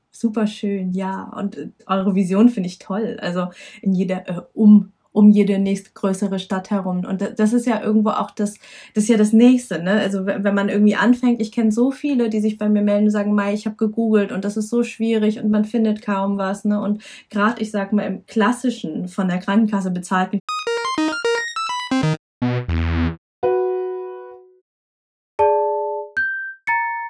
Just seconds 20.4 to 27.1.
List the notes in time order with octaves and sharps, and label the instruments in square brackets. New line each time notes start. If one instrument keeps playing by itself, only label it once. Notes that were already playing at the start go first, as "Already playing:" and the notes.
[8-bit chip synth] D#6
A#4
C6
D#4
F6
A#4
A#6
E6
B5
C4
D#3
[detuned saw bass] B2
E2
[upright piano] F#4 B4
[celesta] G#4 D5 A5
G6
A#5 A6 C#7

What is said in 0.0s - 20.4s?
super schön, ja. Und äh, eure Vision finde ich toll. Also in jeder äh, um um jede nächstgrößere Stadt herum. Und das ist ja irgendwo auch das, das ist ja das Nächste. Ne? Also wenn man irgendwie anfängt, ich kenne so viele, die sich bei mir melden und sagen, Mai, ich habe gegoogelt und das ist so schwierig und man findet kaum was. Ne? Und gerade, ich sag mal, im klassischen, von der Krankenkasse bezahlten